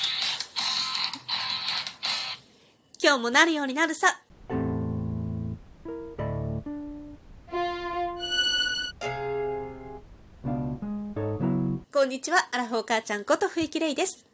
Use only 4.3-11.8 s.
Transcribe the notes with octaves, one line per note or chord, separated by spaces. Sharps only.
E2 A2 C4 G4 A4 F#5
E4 A#4
D2 A2 A3 D5 D#5 B5
D4
F4
F#6
C3 B3 G#4 F5
C#2 B2 D4 F5
G#3
G#2 D#4 A4 C#5
C#3 F#3 B3 E4 A#5